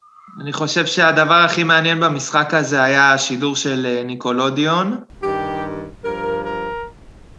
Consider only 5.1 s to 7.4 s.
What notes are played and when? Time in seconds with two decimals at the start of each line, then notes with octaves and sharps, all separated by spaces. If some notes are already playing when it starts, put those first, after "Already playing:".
5.23 G2 D#3 G4
6.04 G2 F3 A#4
6.45 A#4